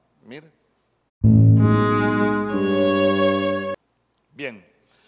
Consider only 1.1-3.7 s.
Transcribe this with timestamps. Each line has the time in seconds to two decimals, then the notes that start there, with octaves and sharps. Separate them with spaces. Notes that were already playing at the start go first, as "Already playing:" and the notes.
1.24 A1 A2
1.61 B1 G#3
2.54 G2 C#5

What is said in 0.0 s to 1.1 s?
Mire.